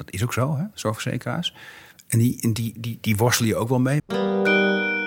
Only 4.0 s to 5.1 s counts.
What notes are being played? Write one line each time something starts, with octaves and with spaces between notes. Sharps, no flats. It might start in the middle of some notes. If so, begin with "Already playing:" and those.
G3 A#3 B3
D#4 F#6 D7 G7